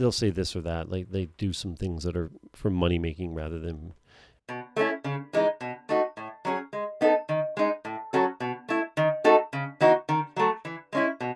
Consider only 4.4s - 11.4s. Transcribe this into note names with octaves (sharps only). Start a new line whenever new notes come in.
B2
A3 C#4 E4
C#3
E3 G#3 D#4
B2
A3 D#4 F#4
A2
F#3 C#4 G#4
G#3
B3 D#4 A4
D#3
G#3 D#4
A2
F#3 C#4 F#4 A4
B2
A3 E4
D#3
A3 D#4 F#4 A4
C#3
E3 B3 D#4 F#4
D#3
F#3 A3
E3
G#3 C#4 E4
B2